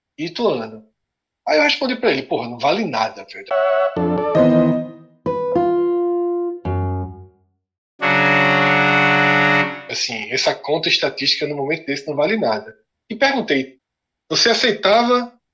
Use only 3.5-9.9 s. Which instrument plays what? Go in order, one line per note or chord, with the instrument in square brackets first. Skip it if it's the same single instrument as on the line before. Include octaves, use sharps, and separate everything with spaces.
[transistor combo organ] C#5 E5 F#5
F2 D4 A4
A4 D5
[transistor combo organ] D#3 E3 [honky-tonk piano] B3 C5 D#5
[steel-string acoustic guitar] B4
F4
F#2
[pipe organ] C#3 F#3 D4 F#4